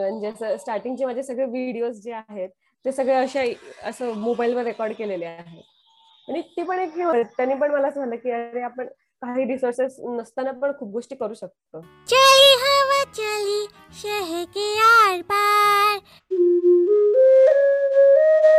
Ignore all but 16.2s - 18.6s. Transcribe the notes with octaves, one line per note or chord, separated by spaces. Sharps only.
F#4
F4
F4
G#4
C5
D#5
C#5
C#5
D#5
D#5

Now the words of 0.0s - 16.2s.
म्हणजे असं स्टार्टिंगचे माझे सगळे व्हिडिओज जे आहेत ते सगळे अशा असं मोबाईलवर रेकॉर्ड केलेले आहेत. आणि ते पण एक त्यांनी पण मला असं झालं की अरे आपण काही रिसोर्सेस नसताना पण खूप गोष्टी करू शकतो. चली शहर के आर पार।